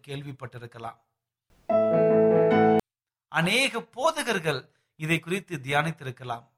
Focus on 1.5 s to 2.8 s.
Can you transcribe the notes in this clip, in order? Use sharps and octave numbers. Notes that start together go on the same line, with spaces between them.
A2 E5
E3 A3
A2
E3 A3
A2 F#5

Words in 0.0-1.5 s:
கேள்விப்பட்டிருக்கலாம்.